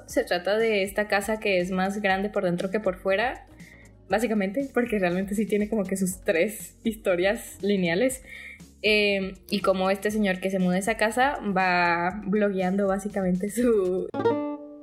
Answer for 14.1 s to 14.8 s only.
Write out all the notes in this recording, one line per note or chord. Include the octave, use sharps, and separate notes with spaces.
C#4
G4
A#4
D4